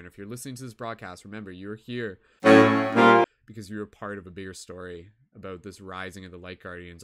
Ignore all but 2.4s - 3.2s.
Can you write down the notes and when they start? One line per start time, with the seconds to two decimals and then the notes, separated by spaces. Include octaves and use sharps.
2.42 A2 F#3 A3 C#4
2.94 A#2 G3 C4 F4 A#4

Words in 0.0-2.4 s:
And if you're listening to this broadcast remember you're here